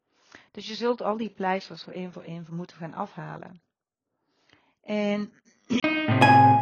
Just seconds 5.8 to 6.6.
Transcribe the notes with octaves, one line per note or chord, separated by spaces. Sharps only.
D#4
A2 C3
G#5